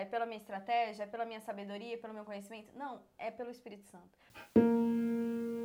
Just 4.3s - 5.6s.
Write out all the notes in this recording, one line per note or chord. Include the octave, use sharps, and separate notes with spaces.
A#3